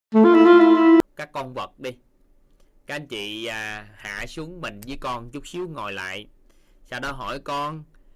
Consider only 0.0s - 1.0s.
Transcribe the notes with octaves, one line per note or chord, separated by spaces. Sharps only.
A3
F4
E4
F4
E4
E4